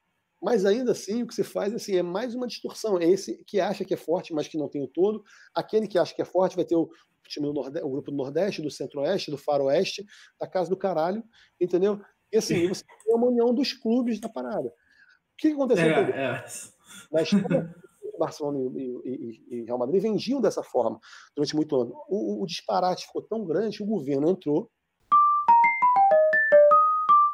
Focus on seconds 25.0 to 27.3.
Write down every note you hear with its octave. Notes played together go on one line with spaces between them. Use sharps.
D6
A#5
C7
B5
G5
D#5
A6
D5
D#6
D6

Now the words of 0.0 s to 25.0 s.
Mas ainda assim, o que se faz assim, é mais uma distorção. É esse que acha que é forte, mas que não tem o todo. Aquele que acha que é forte vai ter o time do Nordeste, o grupo do Nordeste, do Centro-Oeste, do Faroeste, da Casa do Caralho, entendeu? E assim, você tem uma união dos clubes da parada. O que aconteceu? É, é. Na história, Barcelona e, e, e, Real Madrid vendiam dessa forma durante muito ano. O, o, disparate ficou tão grande que o governo entrou,